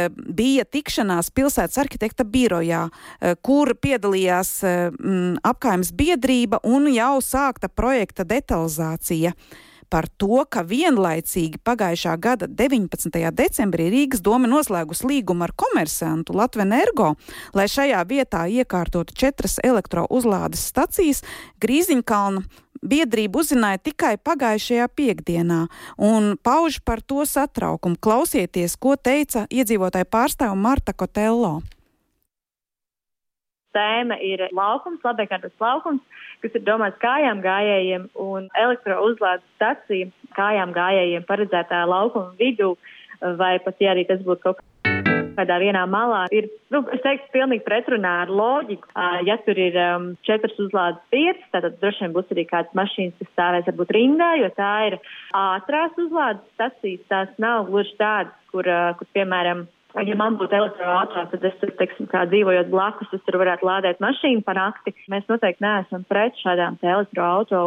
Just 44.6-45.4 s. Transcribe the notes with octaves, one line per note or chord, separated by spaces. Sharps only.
G2 F#4 A4
E3 B3 D4 E4 G4 A4